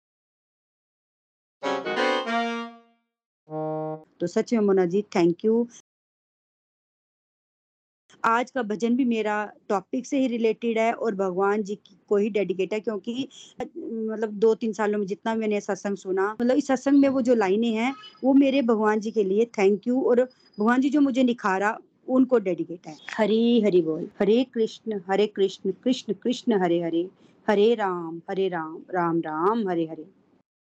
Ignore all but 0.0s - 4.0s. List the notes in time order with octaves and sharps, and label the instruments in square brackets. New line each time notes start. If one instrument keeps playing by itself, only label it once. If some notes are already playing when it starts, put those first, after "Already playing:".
[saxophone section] C#3 F#3 G3 C4 C#4
F2 G#2 D#3 G#3 F#4
B3 C4 D4 F#4 A4 C5
A#3
[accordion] D#3